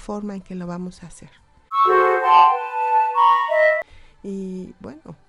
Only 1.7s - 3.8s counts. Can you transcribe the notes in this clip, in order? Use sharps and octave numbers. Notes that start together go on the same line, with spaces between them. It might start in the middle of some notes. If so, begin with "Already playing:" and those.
C#6 E6
F#4 G#4 A4 C5
F#5 G5 A5 C6
B4 A5
A#5 B5 C#6
D#5 E5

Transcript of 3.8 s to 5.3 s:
Y bueno,